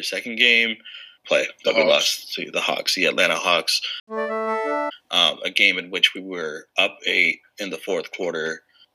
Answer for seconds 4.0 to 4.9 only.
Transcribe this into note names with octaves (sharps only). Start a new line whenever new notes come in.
A3
D5
A3 E5
A4
D4